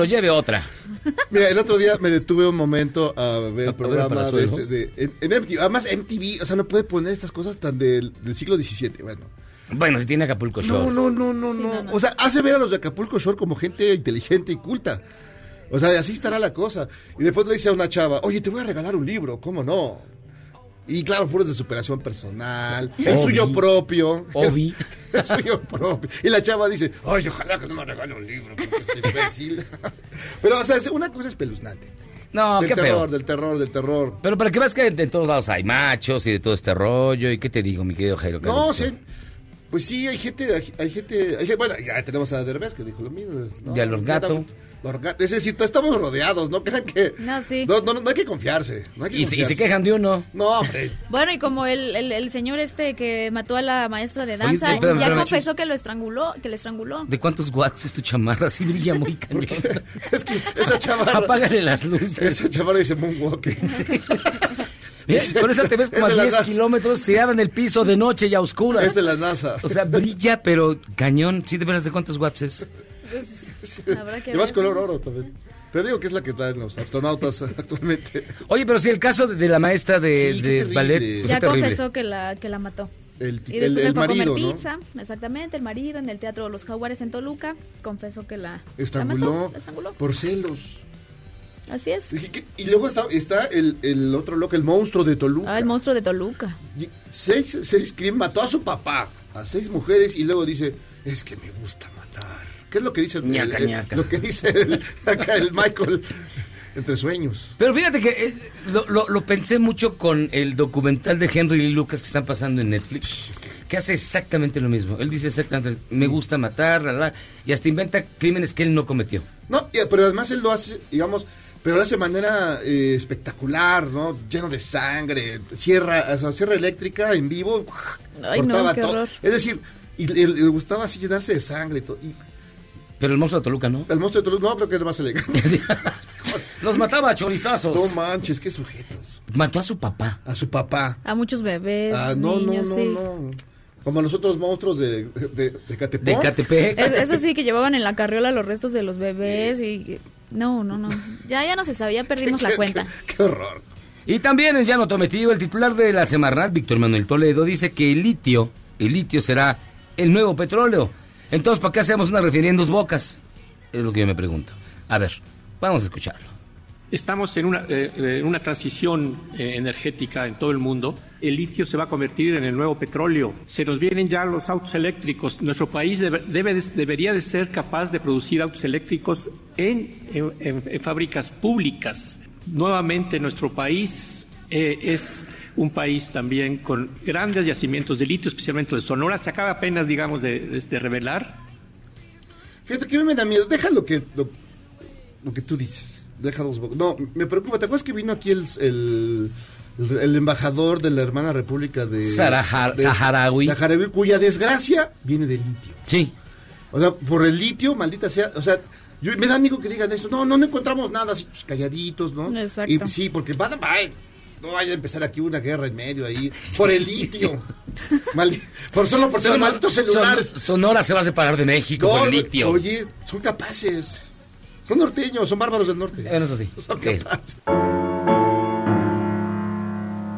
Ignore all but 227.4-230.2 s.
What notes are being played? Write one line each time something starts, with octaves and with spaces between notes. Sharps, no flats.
F#2 F3 A4 C#5
A2 F3 A4 C#5
G#2 F3